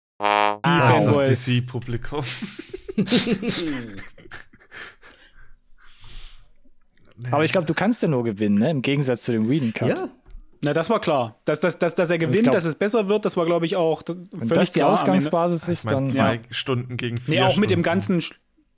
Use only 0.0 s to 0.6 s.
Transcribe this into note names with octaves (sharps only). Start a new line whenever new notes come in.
G#2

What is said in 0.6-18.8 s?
Das DC-Fanboys. DC-Publikum. Aber ich glaube, du kannst ja nur gewinnen, ne? Im Gegensatz zu dem Whedon Cut. Ja, Na, das war klar. Dass, dass, dass, dass er gewinnt, glaub- dass es besser wird, das war, glaube ich, auch das- Wenn völlig das die. Ausgangsbasis Ich ist, dann. zwei Ja. Stunden gegen vier Nee, auch mit dem Stunden ganzen Sch-